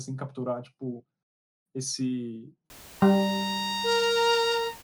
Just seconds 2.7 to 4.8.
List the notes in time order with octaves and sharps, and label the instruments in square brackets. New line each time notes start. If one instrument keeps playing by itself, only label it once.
[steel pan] G3 [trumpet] A#5
[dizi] A#4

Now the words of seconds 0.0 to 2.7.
assim, capturar, tipo, esse,